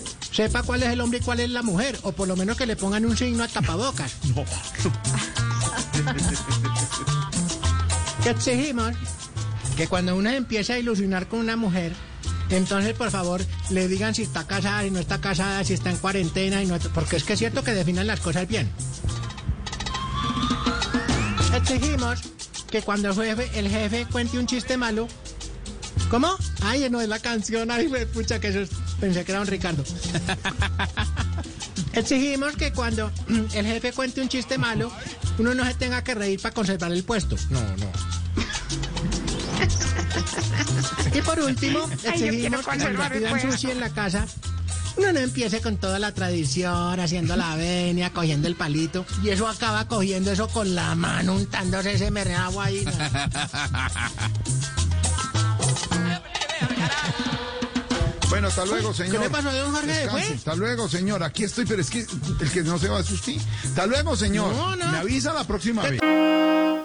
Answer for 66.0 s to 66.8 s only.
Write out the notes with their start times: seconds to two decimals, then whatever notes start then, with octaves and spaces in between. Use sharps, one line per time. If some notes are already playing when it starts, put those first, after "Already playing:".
66.01 F#3 C4 D#4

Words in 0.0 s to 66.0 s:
sepa cuál es el hombre y cuál es la mujer, o por lo menos que le pongan un signo a tapabocas. No. que exigimos que cuando uno empieza a ilusionar con una mujer, entonces por favor le digan si está casada, si no está casada, si está en cuarentena, y no, porque es que es cierto que definan las cosas bien. Exigimos que cuando el jefe, el jefe cuente un chiste malo. ¿Cómo? Ay, no es la canción. Ay, pucha, que eso es- pensé que era un Ricardo. Exigimos que cuando el jefe cuente un chiste malo, uno no se tenga que reír para conservar el puesto. No, no. Y por último, Ay, exigimos que cuando pidan sushi en la casa, uno no empiece con toda la tradición, haciendo la venia, cogiendo el palito, y eso acaba cogiendo eso con la mano, untándose ese meragua ahí. ¿no? Bueno, hasta luego, señor. ¿Qué le pasó a don Jorge Descanse. después? Hasta luego, señor. Aquí estoy, pero es que el que no se va es usted. Hasta luego, señor. No, no. Me avisa la próxima ¿Qué vez.